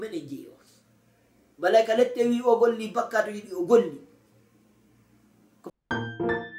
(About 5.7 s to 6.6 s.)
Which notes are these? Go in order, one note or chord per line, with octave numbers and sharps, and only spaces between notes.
A#2 G6
F3 A#3
A6